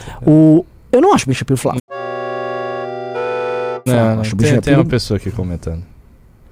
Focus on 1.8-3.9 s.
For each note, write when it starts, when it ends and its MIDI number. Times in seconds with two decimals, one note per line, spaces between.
1.91 3.76 47
1.91 3.76 67
1.91 2.84 73
1.91 3.76 77
3.15 3.76 69
3.15 3.74 71